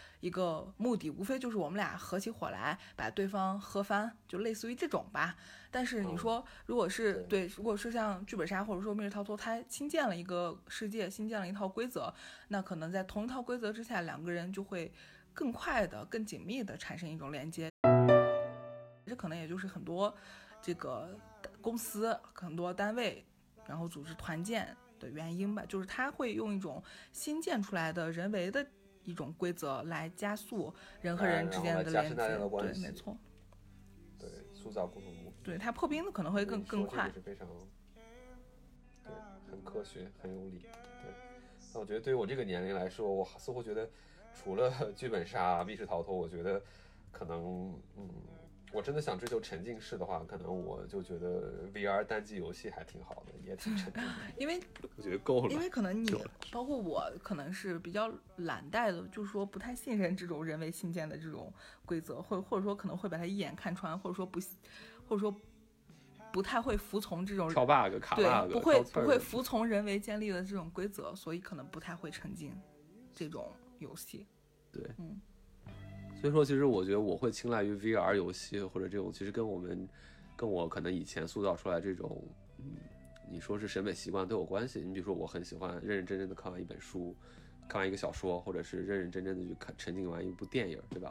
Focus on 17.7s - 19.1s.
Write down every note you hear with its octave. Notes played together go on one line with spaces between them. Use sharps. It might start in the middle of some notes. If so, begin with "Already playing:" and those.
B2 E5
D5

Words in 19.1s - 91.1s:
这可能也就是很多这个公司、很多单位，然后组织团建的原因吧。就是他会用一种新建出来的人为的。一种规则来加速人和人之间的连接，对，没错。对，塑造共同目对他破冰的可能会更更快。是非常，对，很科学，很有理。对，那我觉得对于我这个年龄来说，我似乎觉得除了剧本杀、密室逃脱，我觉得可能，嗯。我真的想追求沉浸式的话，可能我就觉得 VR 单机游戏还挺好的，也挺沉浸。因为我觉得够了。因为可能你，包括我，可能是比较懒怠的，就是说不太信任这种人为新建的这种规则，或或者说可能会把它一眼看穿，或者说不，或者说 不太会服从这种跳 bug 卡 bug，不会不会服从人为建立的这种规则，所以可能不太会沉浸 这种游戏。对，嗯。所以说，其实我觉得我会青睐于 VR 游戏或者这种，其实跟我们，跟我可能以前塑造出来这种，嗯，你说是审美习惯都有关系。你比如说，我很喜欢认认真真的看完一本书，看完一个小说，或者是认认真真的去看沉浸完一部电影，对吧？